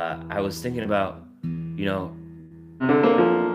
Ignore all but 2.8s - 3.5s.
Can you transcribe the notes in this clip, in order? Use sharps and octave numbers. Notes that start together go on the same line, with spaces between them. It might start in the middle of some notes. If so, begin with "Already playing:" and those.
Already playing: C3
D3
A#3
F3